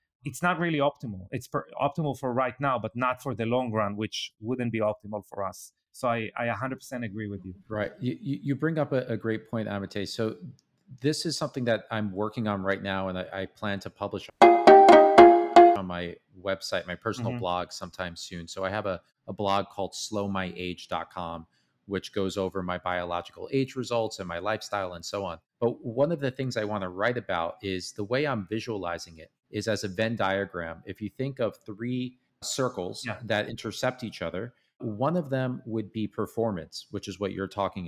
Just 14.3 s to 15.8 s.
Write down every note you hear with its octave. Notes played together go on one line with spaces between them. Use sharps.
F4 G#4
D#4 G4
F4
D#4 G4
F4 G#4
F4 G#4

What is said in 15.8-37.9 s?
on my website, my personal mm-hmm. blog, sometime soon. So I have a, a blog called slowmyage.com, which goes over my biological age results and my lifestyle and so on. But one of the things I want to write about is the way I'm visualizing it is as a Venn diagram. If you think of three circles yeah. that intercept each other, one of them would be performance, which is what you're talking